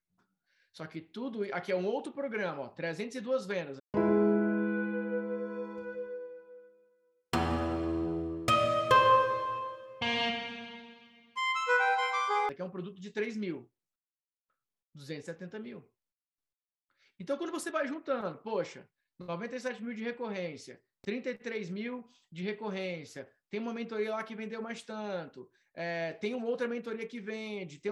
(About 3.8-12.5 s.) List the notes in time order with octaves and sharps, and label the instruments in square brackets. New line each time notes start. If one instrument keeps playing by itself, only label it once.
[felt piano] G#3 E4 [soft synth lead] B4
[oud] E2
D#5
C5
[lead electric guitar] A#3
[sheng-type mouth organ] C6
E6
B4
G5
C6
D6
G#4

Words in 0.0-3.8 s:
Só que tudo. Aqui é um outro programa, ó, 302 vendas.